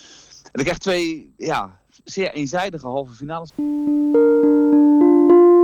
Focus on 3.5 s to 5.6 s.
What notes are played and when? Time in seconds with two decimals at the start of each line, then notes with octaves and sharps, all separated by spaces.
3.59 D4
3.87 D4
4.14 A#4
4.43 D4
4.72 D4
5.01 F4
5.30 F4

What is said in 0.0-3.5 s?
En ik krijg twee ja, zeer eenzijdige halve finales.